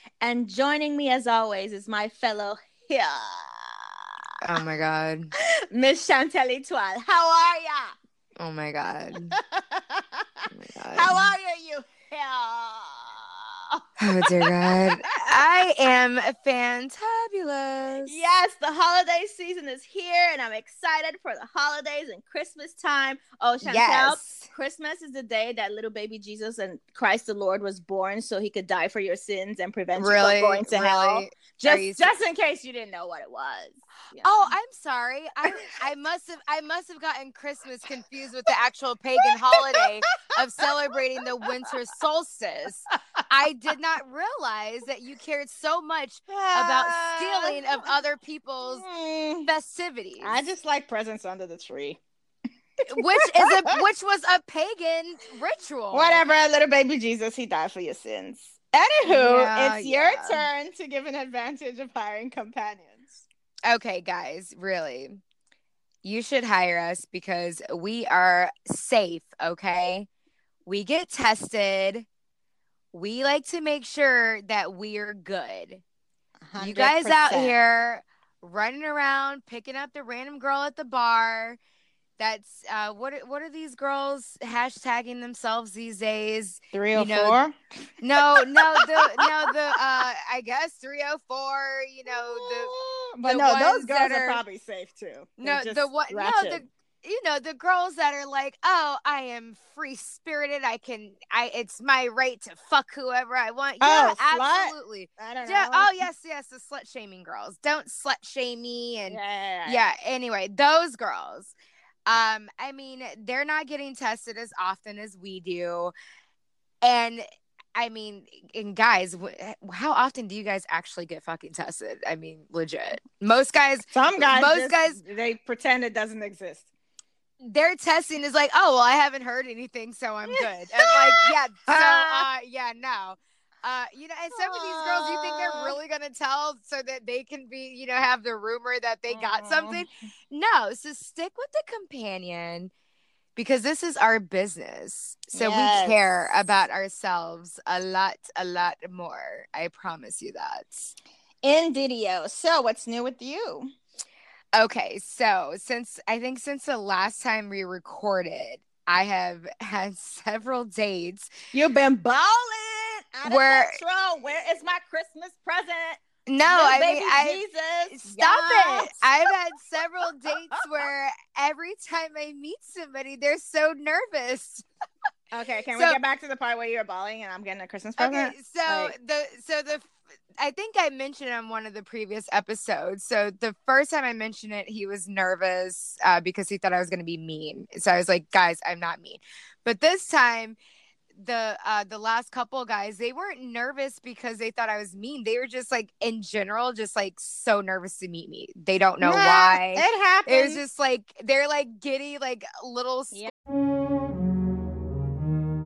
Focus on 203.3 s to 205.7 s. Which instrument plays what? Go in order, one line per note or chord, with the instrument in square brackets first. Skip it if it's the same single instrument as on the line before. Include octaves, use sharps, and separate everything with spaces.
[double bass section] D#2 C#3 C#4
F#3
C#3
D#3